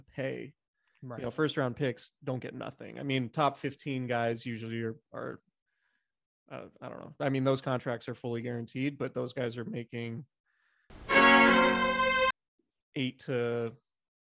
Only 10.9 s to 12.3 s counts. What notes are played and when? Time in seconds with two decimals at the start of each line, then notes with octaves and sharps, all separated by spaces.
11.11 F#3 A#3 C#4 C#5
11.49 C5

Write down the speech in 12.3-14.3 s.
eight to